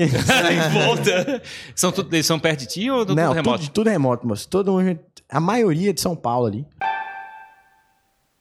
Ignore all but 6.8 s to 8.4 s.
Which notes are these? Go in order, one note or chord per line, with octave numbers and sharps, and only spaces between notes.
G5 A5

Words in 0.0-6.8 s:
em volta. São tudo, eles são perto de ti ou tudo Não, remoto? Tudo, tudo remoto, moço. Todo mundo, a maioria de São Paulo ali.